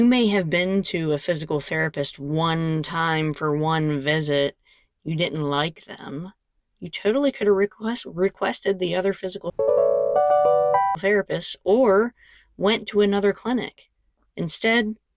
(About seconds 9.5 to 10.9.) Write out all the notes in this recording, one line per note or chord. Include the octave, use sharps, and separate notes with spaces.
A4 C#5
B4 D5
C#5 E5
D5 F#5
D5 F#5
B4 D5
G5 B5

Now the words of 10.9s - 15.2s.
therapist or went to another clinic. Instead,